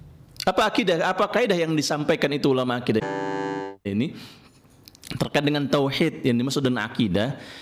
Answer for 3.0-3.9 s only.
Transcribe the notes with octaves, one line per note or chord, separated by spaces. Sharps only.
G2 C#3 E3 D4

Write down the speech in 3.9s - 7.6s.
ini? Terkait dengan tauhid yang dimaksud dengan akidah